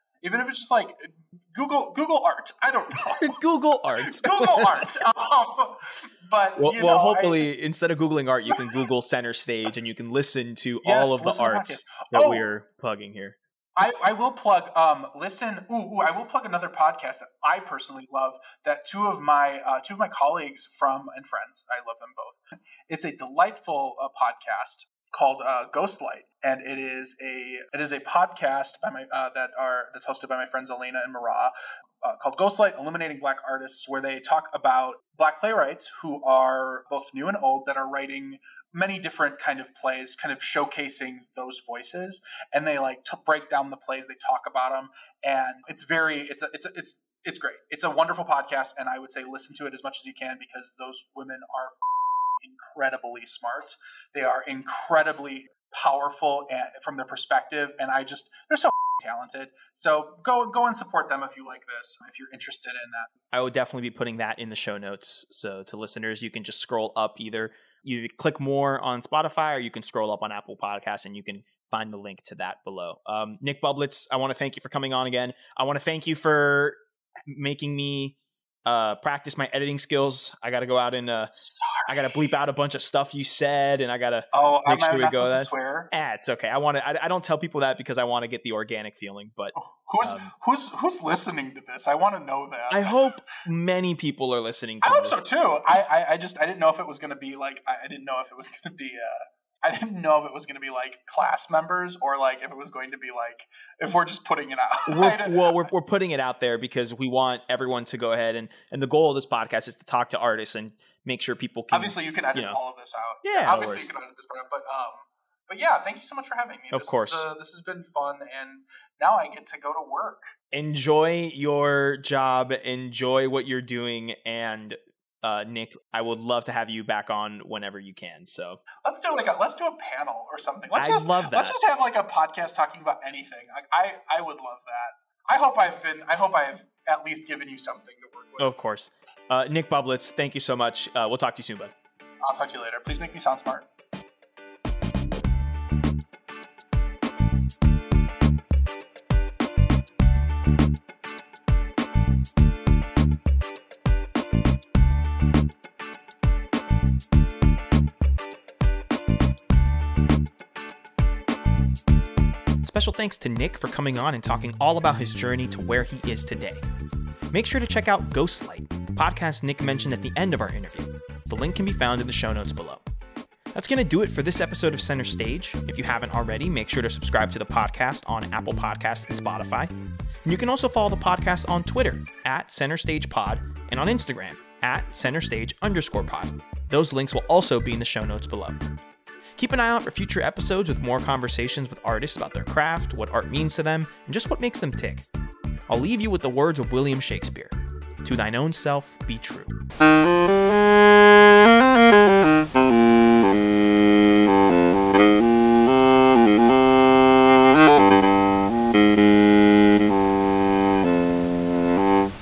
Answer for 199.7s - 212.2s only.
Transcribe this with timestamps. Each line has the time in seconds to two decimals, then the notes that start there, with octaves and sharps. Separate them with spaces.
199.80 D#3
200.05 F3
200.28 G3
200.51 G#3
201.45 A#3
201.61 C4
201.76 A#3
201.92 G#3
202.08 G3
202.23 D#3
202.55 C3
202.70 A#2
203.23 G2
203.33 G#2
204.27 G2
204.51 F2
204.74 G2
204.93 G2
204.98 G#2
205.21 A#2
205.67 C3
206.15 A#2
206.26 G#2
206.38 A#2
206.49 C3
207.55 D#3
207.68 D3
207.79 G2
207.90 G2
208.02 G2
208.50 A#2
208.74 G#2
208.97 G#2
209.79 G#2
209.90 G2
210.85 F2
211.78 G2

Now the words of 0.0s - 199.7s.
Even if it's just like Google Google Art. I don't know. Google Art. Google Art. Um, but well, you know, well hopefully just... instead of googling art, you can Google Center Stage and you can listen to yes, all of the art that oh, we're plugging here. I, I will plug um listen ooh, ooh, I will plug another podcast that I personally love that two of my uh, two of my colleagues from and friends I love them both. It's a delightful uh, podcast called uh, Ghostlight, and it is a it is a podcast by my uh, that are that's hosted by my friends Elena and Marah. Uh, called Ghostlight Illuminating Black Artists, where they talk about black playwrights who are both new and old that are writing many different kind of plays, kind of showcasing those voices. And they like to break down the plays, they talk about them, and it's very it's a, it's a, it's it's great. It's a wonderful podcast, and I would say listen to it as much as you can because those women are incredibly smart. They are incredibly powerful and, from their perspective, and I just they're so talented. So go go and support them if you like this, if you're interested in that. I would definitely be putting that in the show notes. So to listeners, you can just scroll up either you click more on Spotify or you can scroll up on Apple Podcasts and you can find the link to that below. Um, Nick Bublitz, I want to thank you for coming on again. I want to thank you for making me uh, practice my editing skills. I got to go out and uh, I got to bleep out a bunch of stuff you said, and I got to oh, make sure we go. That swear. Ah, it's okay. I want to. I, I, don't tell people that because I want to get the organic feeling. But oh, who's um, who's who's listening to this? I want to know that. I hope many people are listening. I hope this. so too. I, I, I just I didn't know if it was to be like I, I, didn't know if it was to be. Uh, I didn't know if it was going to be like class members or like if it was going to be like if we're just putting it out. We're, well, we're, we're putting it out there because we want everyone to go ahead and and the goal of this podcast is to talk to artists and make sure people can. Obviously, you can edit you know, all of this out. Yeah, obviously you can edit this part out, but um, but yeah, thank you so much for having me. Of this course, is, uh, this has been fun, and now I get to go to work. Enjoy your job. Enjoy what you're doing, and uh, Nick, I would love to have you back on whenever you can. So let's do like a let's do a panel or something. Let's I just love that. Let's just have like a podcast talking about anything. Like, I I would love that. I hope I've been. I hope I've at least given you something to work with. Of course, uh, Nick Bublitz. Thank you so much. Uh, we'll talk to you soon, bud. I'll talk to you later. Please make me sound smart. Special thanks to Nick for coming on and talking all about his journey to where he is today. Make sure to check out Ghostlight, the podcast Nick mentioned at the end of our interview. The link can be found in the show notes below. That's going to do it for this episode of Center Stage. If you haven't already, make sure to subscribe to the podcast on Apple Podcasts and Spotify. And you can also follow the podcast on Twitter at Center Stage Pod and on Instagram at Center Stage underscore pod. Those links will also be in the show notes below. Keep an eye out for future episodes with more conversations with artists about their craft, what art means to them, and just what makes them tick. I'll leave you with the words of William Shakespeare To thine own self be true.